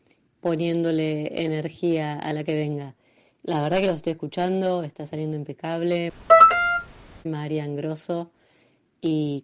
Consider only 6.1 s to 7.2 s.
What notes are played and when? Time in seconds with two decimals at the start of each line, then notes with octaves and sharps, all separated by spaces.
6.30 E5
6.40 E6
6.51 F5